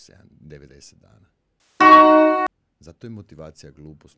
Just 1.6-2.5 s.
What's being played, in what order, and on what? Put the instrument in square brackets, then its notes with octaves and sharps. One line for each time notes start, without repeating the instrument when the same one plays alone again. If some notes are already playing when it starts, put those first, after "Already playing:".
[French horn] D#4 [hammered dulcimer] F#4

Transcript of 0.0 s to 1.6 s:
7, 90 dana.